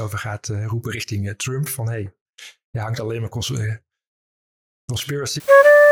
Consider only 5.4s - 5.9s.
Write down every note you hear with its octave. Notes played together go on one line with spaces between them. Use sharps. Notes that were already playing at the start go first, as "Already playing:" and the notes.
C#5
D5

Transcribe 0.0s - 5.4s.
over gaat eh, roepen richting eh, Trump. Van hé, hey, je hangt alleen maar cons- conspiracy,